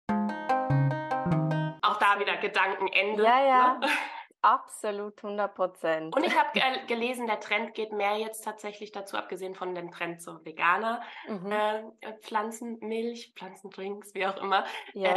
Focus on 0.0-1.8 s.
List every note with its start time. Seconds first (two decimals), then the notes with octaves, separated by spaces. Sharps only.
0.09 F3 G#3
0.29 D#4
0.49 C4
0.70 C#3 D#4
0.91 D#4
1.11 C4
1.26 F3
1.31 C3 D#3
1.51 D#4